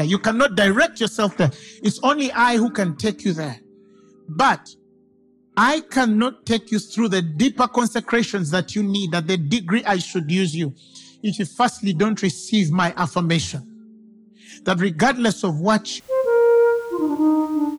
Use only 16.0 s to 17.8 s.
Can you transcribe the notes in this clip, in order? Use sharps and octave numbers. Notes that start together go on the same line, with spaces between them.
C5
A#4
F4
D#4
D4
D#4
D4